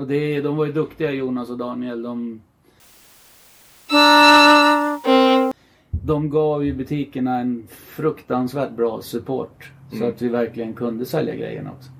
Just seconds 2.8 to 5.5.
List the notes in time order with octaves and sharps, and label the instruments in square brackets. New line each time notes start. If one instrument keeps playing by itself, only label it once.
[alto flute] D4 [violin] A#5 E6
[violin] C4 [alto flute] A#4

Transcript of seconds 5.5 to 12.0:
de gav ju butikerna en fruktansvärt bra support. Så att vi verkligen kunde sälja grejerna också.